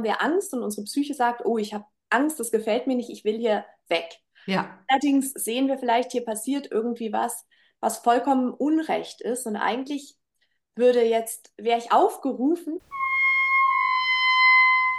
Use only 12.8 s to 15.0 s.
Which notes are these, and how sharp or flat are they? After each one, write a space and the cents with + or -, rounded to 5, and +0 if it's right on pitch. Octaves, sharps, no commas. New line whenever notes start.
C6 +40
C6 -35